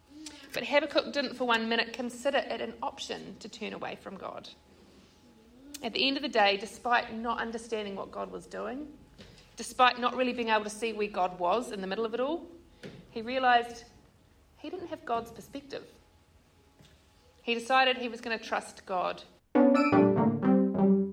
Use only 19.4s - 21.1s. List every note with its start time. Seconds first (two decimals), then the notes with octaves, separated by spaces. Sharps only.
19.55 B3 C#4 D4
19.75 D4 E6 D7 D#7
19.92 F2 A#2 G3 A3 D4
20.16 A2 D3 A#3
20.43 G3 C4
20.74 F#2 G3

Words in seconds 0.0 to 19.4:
But Habakkuk didn't for one minute consider it an option to turn away from God. At the end of the day, despite not understanding what God was doing, despite not really being able to see where God was in the middle of it all, he realised he didn't have God's perspective. He decided he was going to trust God